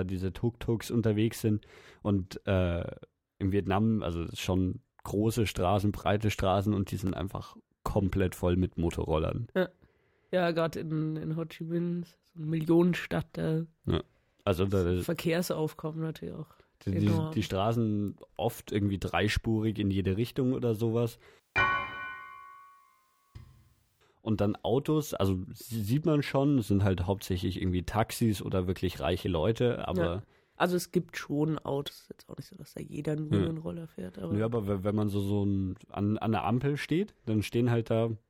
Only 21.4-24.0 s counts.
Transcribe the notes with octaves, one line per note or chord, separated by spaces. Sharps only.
C6 C#6 F#6 A#6 D7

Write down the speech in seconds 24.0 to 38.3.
Und dann Autos, also sieht man schon, sind halt hauptsächlich irgendwie Taxis oder wirklich reiche Leute, aber. Ja. Also es gibt schon Autos, jetzt auch nicht so, dass da jeder nur ja. einen Roller fährt. Aber ja, aber wenn man so, so ein, an, an der Ampel steht, dann stehen halt da,